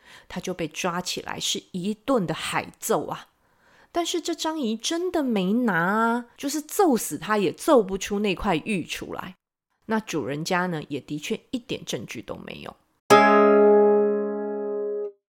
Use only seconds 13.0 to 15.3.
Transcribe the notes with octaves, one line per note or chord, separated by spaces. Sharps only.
G#3 C#4 E5